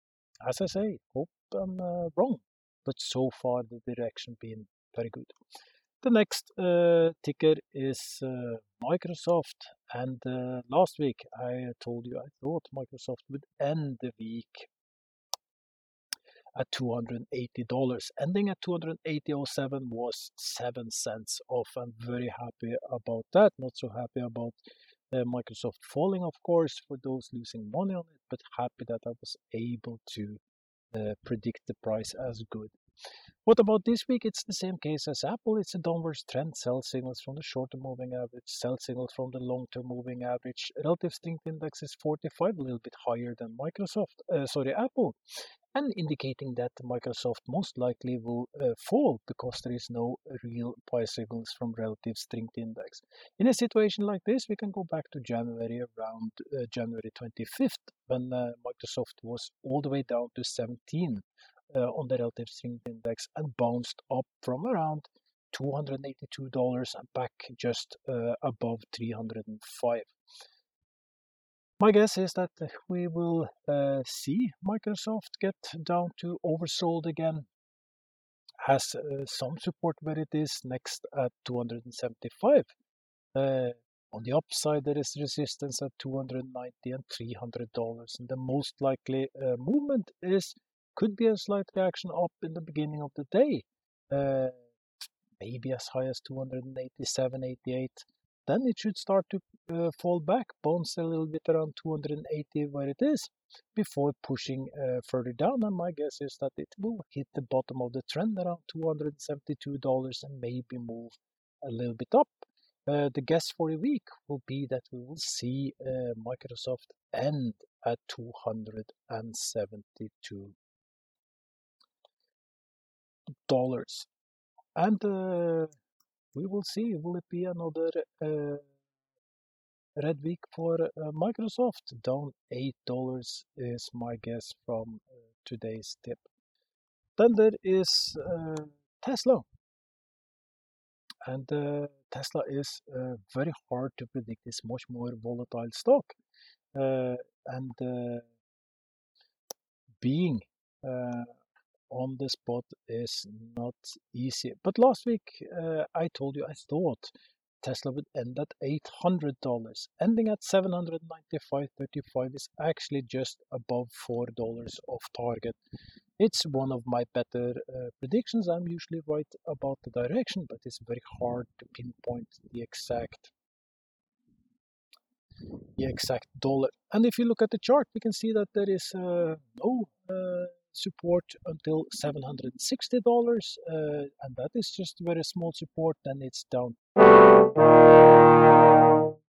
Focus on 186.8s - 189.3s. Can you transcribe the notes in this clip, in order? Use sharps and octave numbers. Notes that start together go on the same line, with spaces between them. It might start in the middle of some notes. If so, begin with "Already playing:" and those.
C3 G3 A3 B3 F#4
A#2 D#3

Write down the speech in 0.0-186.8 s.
as I say, hope I'm uh, wrong. But so far, the direction been very good. The next uh, ticker is Microsoft. And last week, I told you I thought Microsoft would end the week at $280. Ending at 280.07 was 7 cents off. I'm very happy about that. Not so happy about uh, Microsoft falling, of course, for those losing money on it, but happy that I was able to uh, predict the price as good. What about this week? It's the same case as Apple. It's a downwards trend. Sell signals from the short-term moving average, sell signals from the long-term moving average. Relative strength index is 45, a little bit higher than Microsoft. Uh, sorry, Apple and indicating that Microsoft most likely will uh, fall because there is no real price signals from relative strength index. In a situation like this, we can go back to January around uh, January 25th when uh, Microsoft was all the way down to 17 uh, on the relative strength index and bounced up from around $282 and back just uh, above 305. My guess is that we will uh, see Microsoft get down to oversold again. Has uh, some support where it is next at 275. Uh, on the upside, there is resistance at 290 and 300 dollars, and the most likely uh, movement is could be a slight reaction up in the beginning of the day, uh, maybe as high as 287, 88 then it should start to uh, fall back, bounce a little bit around 280 where it is, before pushing uh, further down. And my guess is that it will hit the bottom of the trend around $272 and maybe move a little bit up. Uh, the guess for the week will be that we will see uh, Microsoft end at 272 dollars. And uh, we will see. Will it be another uh, red week for uh, Microsoft? Down $8 is my guess from uh, today's tip. Then there is uh, Tesla. And uh, Tesla is uh, very hard to predict. It's much more volatile stock. and being on the spot is not easy. But last week uh, I told you I thought Tesla would end at $800. Ending at 795.35 is actually just above $4 off target. It's one of my better uh, predictions. I'm usually right about the direction, but it's very hard to pinpoint the exact the exact dollar. And if you look at the chart, we can see that there is uh, no uh, support until $760, uh, and that is just very small support, then it's down